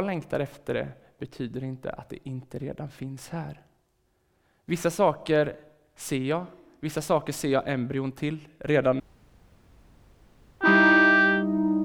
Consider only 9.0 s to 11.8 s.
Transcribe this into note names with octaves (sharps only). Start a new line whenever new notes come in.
G3 D#4 E4 G4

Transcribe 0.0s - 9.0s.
längtar efter det betyder inte att det inte redan finns här. Vissa saker ser jag, vissa saker ser jag embryon till redan